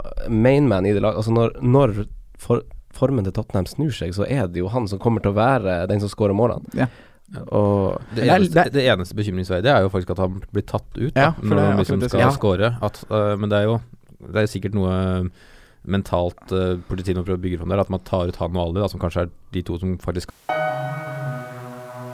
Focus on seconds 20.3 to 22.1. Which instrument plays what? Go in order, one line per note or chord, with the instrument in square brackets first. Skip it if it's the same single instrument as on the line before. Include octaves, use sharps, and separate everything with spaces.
[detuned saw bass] D#3 [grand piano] D#5 F#5
[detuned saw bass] C#3
D#3
C#3
B2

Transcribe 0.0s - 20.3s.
mainman i det laget. Altså når, når for, formen til Tottenham snur seg, så er det jo han som kommer til å være den som skårer målene. Ja. Og Det er- eneste, det, eneste bekymringsverdige er jo faktisk at han blir tatt ut da, Ja, når han liksom skal ja. At, øh, men det er jo det er sikkert noe mentalt uh, Portitino prøver å bygge fram der. At man tar ut han og Ali, da, som kanskje er de to som faktisk